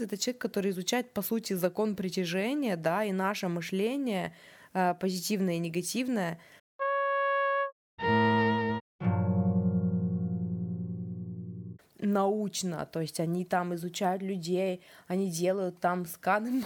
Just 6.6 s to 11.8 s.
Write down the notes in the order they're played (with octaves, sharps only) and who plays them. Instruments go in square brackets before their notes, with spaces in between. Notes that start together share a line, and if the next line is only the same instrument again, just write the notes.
[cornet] C#5
[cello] A2 A#4
[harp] G2 A#2 F3 F#3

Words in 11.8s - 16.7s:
научно, то есть они там изучают людей, они делают там сканы